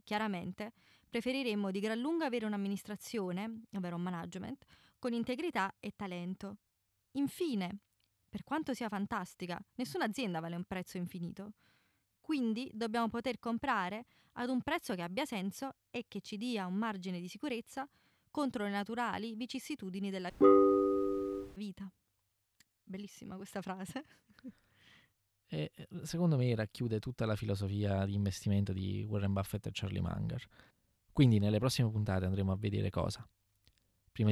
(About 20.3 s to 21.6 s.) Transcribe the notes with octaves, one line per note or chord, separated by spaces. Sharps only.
D4 G4 B4 D#6